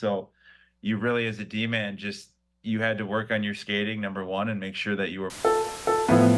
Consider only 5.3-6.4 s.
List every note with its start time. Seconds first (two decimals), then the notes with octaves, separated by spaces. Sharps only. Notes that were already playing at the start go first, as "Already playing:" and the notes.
5.45 A4
5.87 A4
6.08 A2 F3 B3 B4